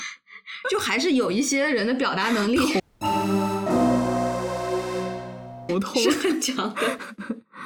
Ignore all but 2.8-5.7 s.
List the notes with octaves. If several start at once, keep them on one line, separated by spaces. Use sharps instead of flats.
G#2 G3 A5 E6 F7
B1 F#3 B3 C5 D#5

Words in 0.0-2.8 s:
就还是有一些人的表达能力